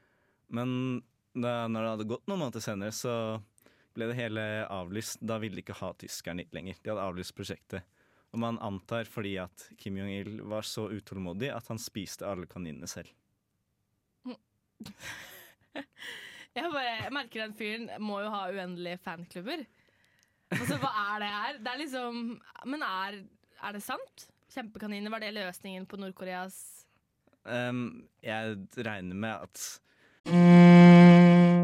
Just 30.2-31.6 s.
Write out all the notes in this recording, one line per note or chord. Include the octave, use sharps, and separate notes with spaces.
F3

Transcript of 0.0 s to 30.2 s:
Men da, når det hadde gått noen måneder senere, så ble det hele avlyst. Da ville de ikke ha tyskeren hit lenger. De hadde avlyst prosjektet. Og man antar fordi at Kim Jong-il var så utålmodig at han spiste alle kaninene selv. Jeg bare jeg merker den fyren må jo ha uendelige fanklubber. Altså, hva er det her? Det er liksom Men er, er det sant? Kjempekaniner, var det løsningen på Nord-Koreas Um, jeg regner med at